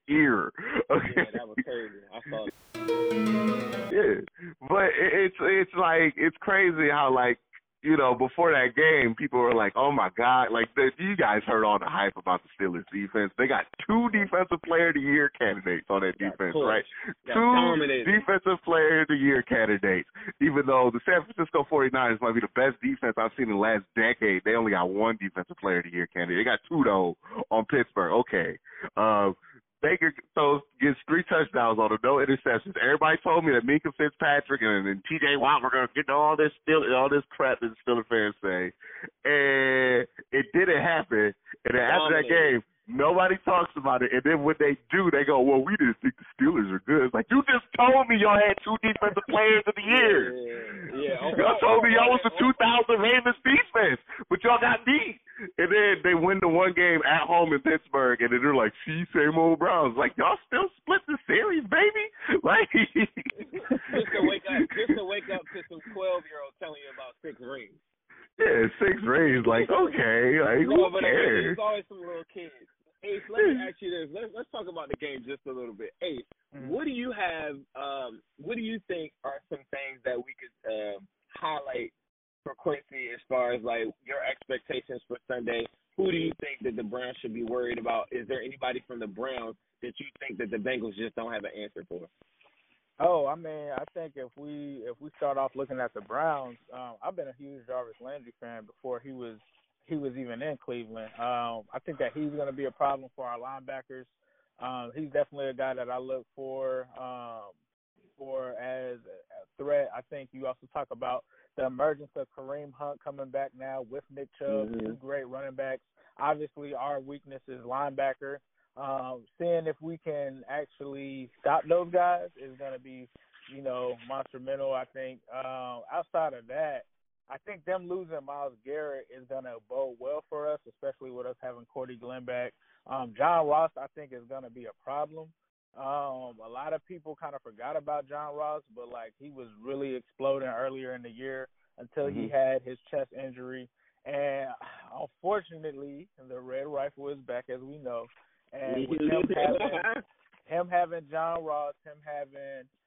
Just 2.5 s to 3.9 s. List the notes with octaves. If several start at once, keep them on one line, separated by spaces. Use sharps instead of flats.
E4
A#4
A3
G#3
B3
F#4
G3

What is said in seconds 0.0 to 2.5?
ear. Okay? Yeah, that was crazy. I saw that.